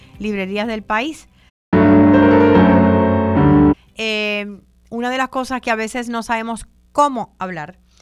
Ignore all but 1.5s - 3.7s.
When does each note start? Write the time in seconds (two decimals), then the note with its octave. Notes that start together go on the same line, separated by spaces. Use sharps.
1.73 G2 F#3 A3
2.13 C5
2.22 A#4
2.31 A4
2.40 A#4
2.54 F#2 F#3 A3 C5
3.35 D2 D3 G3